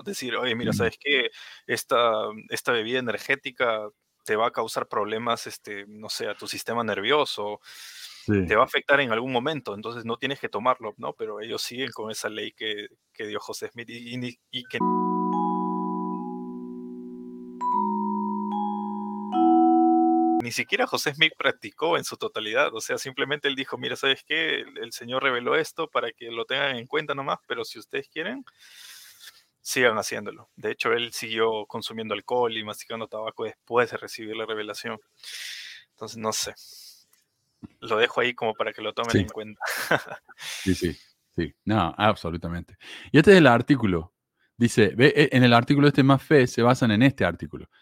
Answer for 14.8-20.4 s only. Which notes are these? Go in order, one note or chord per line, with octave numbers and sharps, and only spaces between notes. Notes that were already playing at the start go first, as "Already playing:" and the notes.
Already playing: F#3 A#3 D#4 F#4 B5
G#5
B3 F#4
B5
G#3 D#4 F#4 A#5
G#5
B3 E4 F#5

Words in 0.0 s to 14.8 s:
Decir, oye, mira. ¿sabes qué? Esta, esta bebida energética te va a causar problemas, este, no sé, a tu sistema nervioso, Sí. te va a afectar en algún momento, entonces no tienes que tomarlo, ¿no? Pero ellos siguen con esa ley que, que dio José Smith y, y y que